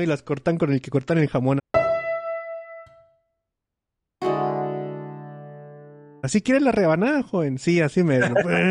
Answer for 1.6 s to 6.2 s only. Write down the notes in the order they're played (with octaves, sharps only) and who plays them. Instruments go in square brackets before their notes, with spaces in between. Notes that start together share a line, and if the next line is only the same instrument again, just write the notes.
[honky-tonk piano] E5
[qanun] D3 G#3 E4 F#4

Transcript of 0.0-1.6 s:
Y las cortan con el que cortan el jamón.